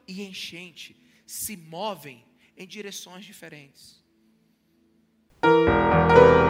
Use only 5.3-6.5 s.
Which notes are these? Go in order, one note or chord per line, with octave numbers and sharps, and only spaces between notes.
E3 A#4
E1
E2
A#4
C3 B4